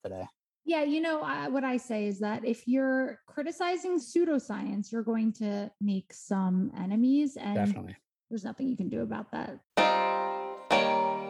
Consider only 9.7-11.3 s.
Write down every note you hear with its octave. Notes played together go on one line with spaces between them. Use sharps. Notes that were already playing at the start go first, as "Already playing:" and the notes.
G3 C4 D#4 F4
D#3 G3 A#3 C#5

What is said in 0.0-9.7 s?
today. Yeah, you know, I, what I say is that if you're criticizing pseudoscience, you're going to make some enemies. And Definitely there's nothing you can do about that.